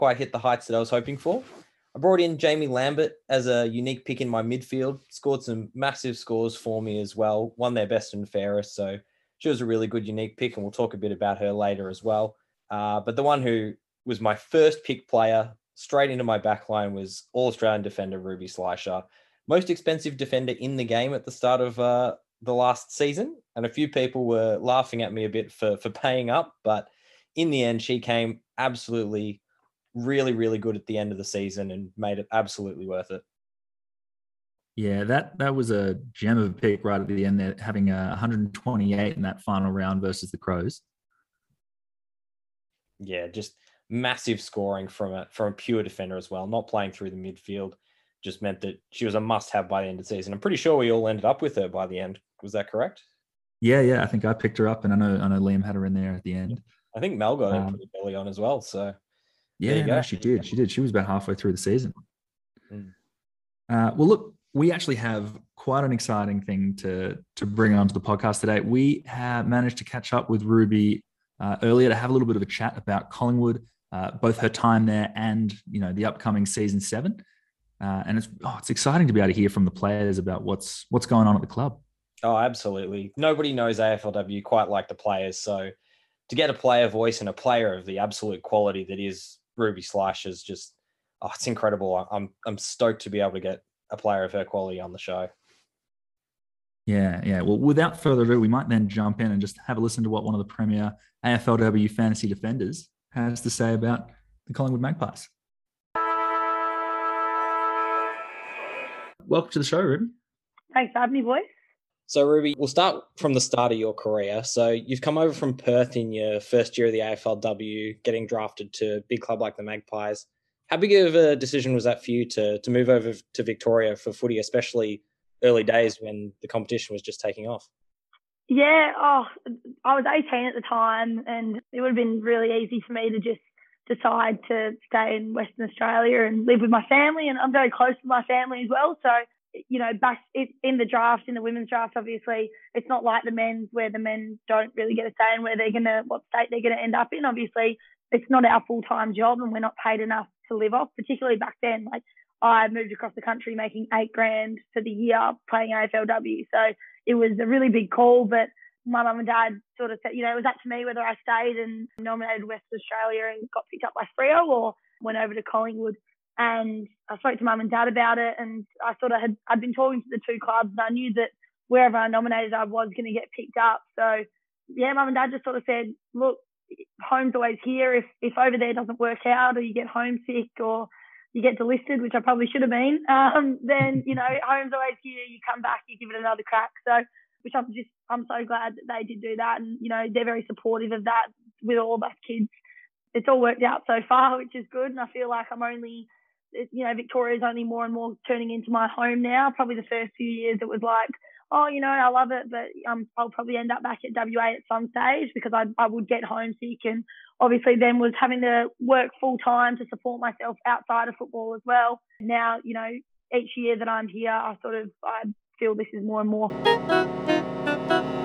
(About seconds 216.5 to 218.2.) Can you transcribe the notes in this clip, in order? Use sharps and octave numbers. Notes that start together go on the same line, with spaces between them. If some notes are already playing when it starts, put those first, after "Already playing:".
Already playing: D2 C3 D#3 F#3
G#4 A#4
E4 F#4
D#4 F4
D4
E4 F#4